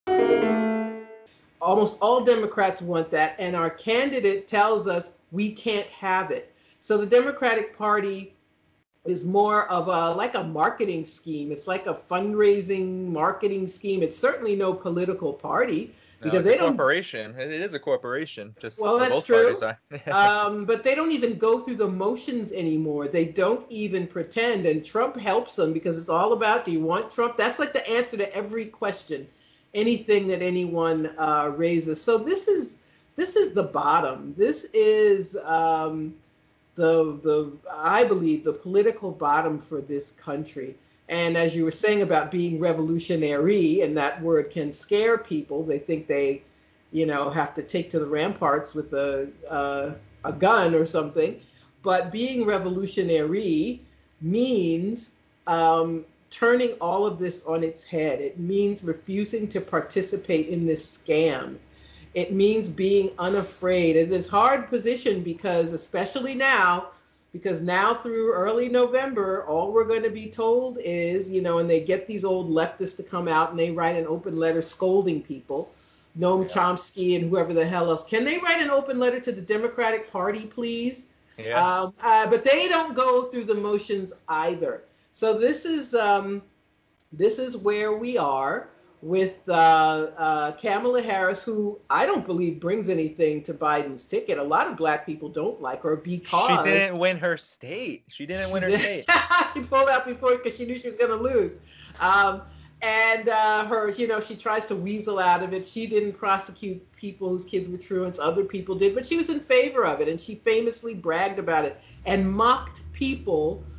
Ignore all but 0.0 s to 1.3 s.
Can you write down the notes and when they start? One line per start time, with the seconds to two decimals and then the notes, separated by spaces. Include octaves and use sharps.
0.07 F#4
0.18 A#3
0.30 A#3
0.41 A3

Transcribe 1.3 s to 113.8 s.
Almost all Democrats want that, and our candidate tells us we can't have it. So the Democratic Party is more of a like a marketing scheme. It's like a fundraising marketing scheme. It's certainly no political party because no, they don't corporation. It is a corporation. Just well, that's true. um, but they don't even go through the motions anymore. They don't even pretend, and Trump helps them because it's all about: Do you want Trump? That's like the answer to every question, anything that anyone uh, raises. So this is this is the bottom. This is um, the the I believe the political bottom for this country. And as you were saying about being revolutionary, and that word can scare people, they think they, you know, have to take to the ramparts with a uh, a gun or something. But being revolutionary means um, turning all of this on its head. It means refusing to participate in this scam. It means being unafraid. It's this hard position because, especially now, because now through early November, all we're going to be told is, you know, and they get these old leftists to come out and they write an open letter scolding people, Noam yeah. Chomsky and whoever the hell else. Can they write an open letter to the Democratic Party, please? Yeah. Um, uh, but they don't go through the motions either. So this is um, this is where we are with uh, uh, Kamala Harris, who I don't believe brings anything to Biden's ticket. A lot of black people don't like her because she didn't win her state. She didn't win her state. she pulled out before because she knew she was going to lose. Um, and uh, her, you know, she tries to weasel out of it. She didn't prosecute people whose kids were truants. Other people did, but she was in favor of it, and she famously bragged about it and mocked people